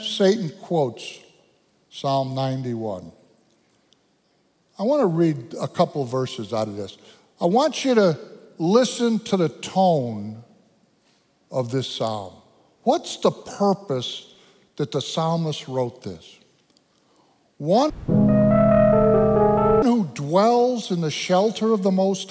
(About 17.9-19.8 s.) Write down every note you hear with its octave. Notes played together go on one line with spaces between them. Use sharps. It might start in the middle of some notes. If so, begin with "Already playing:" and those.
C3 E3 G#3
D#5
E5
D#5
A4
G4
G#4
A4